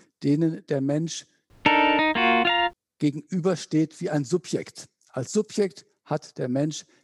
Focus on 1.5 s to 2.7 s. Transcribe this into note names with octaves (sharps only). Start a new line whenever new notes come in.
D4 D#4 A4 A#4
D#4
A#3 F4 F#4
F4 F5 A#5